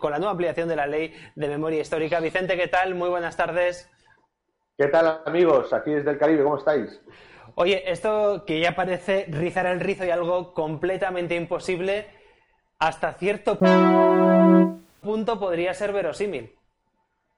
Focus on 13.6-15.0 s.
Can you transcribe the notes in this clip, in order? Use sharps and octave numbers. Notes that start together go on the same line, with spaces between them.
F#3 E4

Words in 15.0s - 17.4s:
punto podría ser verosímil.